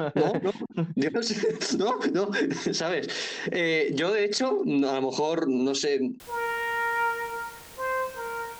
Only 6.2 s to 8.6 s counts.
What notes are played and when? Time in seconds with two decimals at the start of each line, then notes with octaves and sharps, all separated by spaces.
6.29 A#4
7.78 C5
8.16 A#4